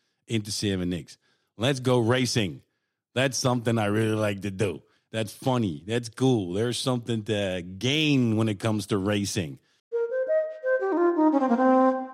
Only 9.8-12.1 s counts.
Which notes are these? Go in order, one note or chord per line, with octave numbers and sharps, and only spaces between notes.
A#4
C5
D#5
C5
G4
D#4
F4
D#4
C#4
C4
A#3
C4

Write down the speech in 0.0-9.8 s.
Interesseer me niks. Let's go racing. That's something I really like to do. That's funny. That's cool. There's something to gain when it comes to racing.